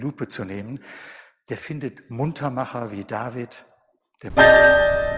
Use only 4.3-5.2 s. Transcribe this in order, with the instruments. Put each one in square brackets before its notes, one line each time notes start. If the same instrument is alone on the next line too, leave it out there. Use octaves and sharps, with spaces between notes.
[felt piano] D5 D#5 A5 G6 A6 A#6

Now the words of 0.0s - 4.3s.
Lupe zu nehmen, der findet Muntermacher wie David, der